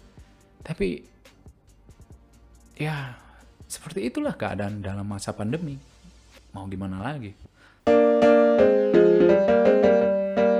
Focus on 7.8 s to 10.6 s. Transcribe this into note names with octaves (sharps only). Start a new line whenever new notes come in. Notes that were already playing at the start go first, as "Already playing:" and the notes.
A#3 D4
A#3 D4
G#3 C4
F3 G#3
F3
G3
G3 A#3
G#3 C4
G3 A#3
G3
G3 A#3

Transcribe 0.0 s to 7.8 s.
tapi ya seperti itulah keadaan dalam masa pandemi. Mau gimana lagi?